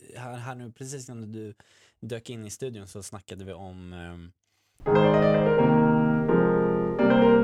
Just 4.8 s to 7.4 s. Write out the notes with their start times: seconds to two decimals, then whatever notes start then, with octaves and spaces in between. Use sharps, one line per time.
4.86 G#2 D#3 G#3 G#4
4.95 C5
5.04 D5
5.14 D#5
5.22 D5
5.34 C5
5.46 A#4
5.57 C3 D#3 A#3 A#4
6.28 C3 F3 G#3 A#4
6.99 C3 G3 A#3 D5
7.10 C5
7.22 A#4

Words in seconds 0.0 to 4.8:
här, här nu, precis när du dök in i studion så snackade vi om ehm,